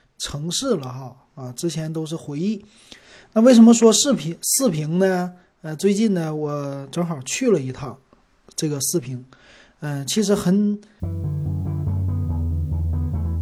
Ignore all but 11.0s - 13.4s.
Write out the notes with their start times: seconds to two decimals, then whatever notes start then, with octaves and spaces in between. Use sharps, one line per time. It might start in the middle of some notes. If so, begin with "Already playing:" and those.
11.02 F#2 E3
11.24 D3
11.45 F#2
11.65 D3 E3
11.86 F#2 A3
12.08 D3 B3
12.28 E2
12.50 D3
12.71 E2
12.93 D3 B3
13.13 E2 A3
13.25 E3